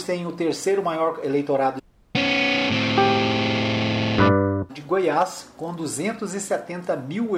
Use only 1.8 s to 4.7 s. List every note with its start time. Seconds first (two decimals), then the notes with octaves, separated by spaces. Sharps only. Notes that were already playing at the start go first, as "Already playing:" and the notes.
2.15 B3 C#4
2.70 A2 C4
2.98 G4
4.18 G2 B4 D5